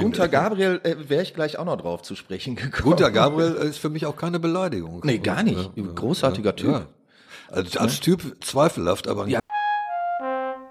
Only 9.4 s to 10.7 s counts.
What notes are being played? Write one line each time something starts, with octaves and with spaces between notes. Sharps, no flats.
G#5
F5
C4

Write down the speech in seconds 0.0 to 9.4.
Gunther Gabriel äh, wäre ich gleich auch noch drauf zu sprechen gekommen. Gunther Gabriel ist für mich auch keine Beleidigung. Nee, gar nicht. Großartiger Typ. Ja. Als, als Typ zweifelhaft, aber ein Ja.